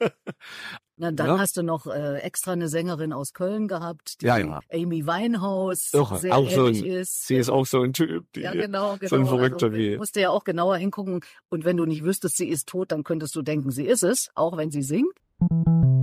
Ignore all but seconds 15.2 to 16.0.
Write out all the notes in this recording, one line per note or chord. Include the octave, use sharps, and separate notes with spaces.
F3
E3
E3
C3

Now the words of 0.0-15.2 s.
Na, dann ja. hast du noch äh, extra eine Sängerin aus Köln gehabt, die ja, ja. Amy Winehouse, Irre. sehr auch so ein, ist. Sie ist auch so ein Typ, die, ja, genau, genau. so ein Verrückter also, wie. Musst du ja auch genauer hingucken. Und wenn du nicht wüsstest, sie ist tot, dann könntest du denken, sie ist es, auch wenn sie singt.